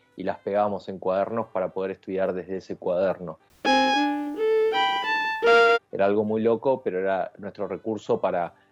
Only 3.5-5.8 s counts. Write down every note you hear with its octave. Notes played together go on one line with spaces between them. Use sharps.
C4 G#5
D4
A4
G5 B5
A5
A#4 F5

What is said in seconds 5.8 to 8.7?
Era algo muy loco, pero era nuestro recurso para